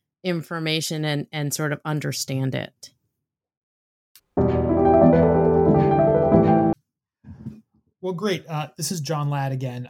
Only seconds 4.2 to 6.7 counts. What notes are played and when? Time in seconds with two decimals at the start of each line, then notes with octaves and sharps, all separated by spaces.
4.37 E2 B2 G3
4.69 E4
4.77 G4
4.85 G5
4.94 E5
5.01 E2 E3 G3 D5
5.13 B4
5.23 A4
5.35 G4
5.45 A4
5.56 G4
5.66 G2 D3 G3 E4
5.74 G4
5.91 G5
5.99 E5
6.07 A4
6.15 B4
6.23 G4
6.31 A2 E3 G3 E4
6.48 G5